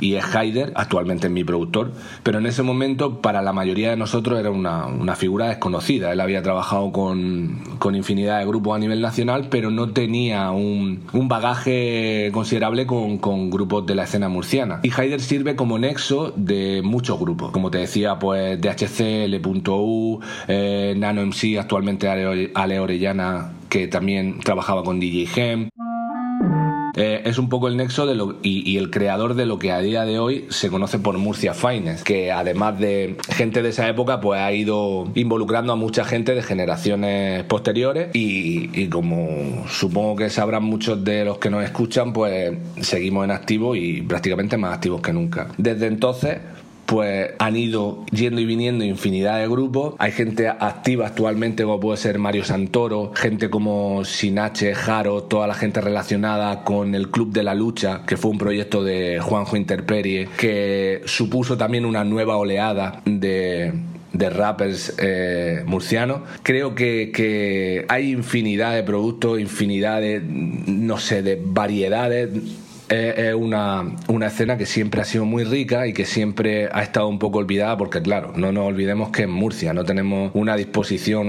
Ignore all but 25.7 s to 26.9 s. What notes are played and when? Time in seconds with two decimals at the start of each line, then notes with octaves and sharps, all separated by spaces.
25.78 A#3
26.09 D4
26.13 B3
26.41 F3 B3
26.48 D#3 D4